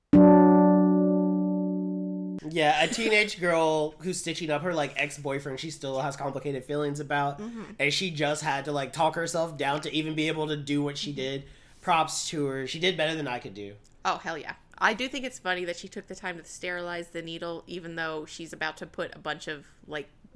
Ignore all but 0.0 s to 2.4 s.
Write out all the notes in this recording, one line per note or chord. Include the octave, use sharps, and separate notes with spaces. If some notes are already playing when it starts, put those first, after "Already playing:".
F#3 D4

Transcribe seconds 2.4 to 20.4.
Yeah, a teenage girl who's stitching up her like ex boyfriend. She still has complicated feelings about, Mm-hmm. and she just had to like talk herself down to even be able to do what Mm-hmm. she did. Props to her. She did better than I could do. Oh hell yeah! I do think it's funny that she took the time to sterilize the needle, even though she's about to put a bunch of like